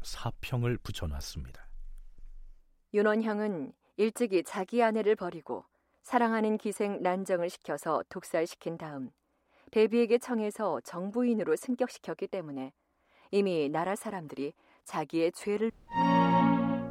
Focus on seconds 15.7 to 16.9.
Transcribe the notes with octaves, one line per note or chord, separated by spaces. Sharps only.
A#2 F3 A#3 C#4 A#5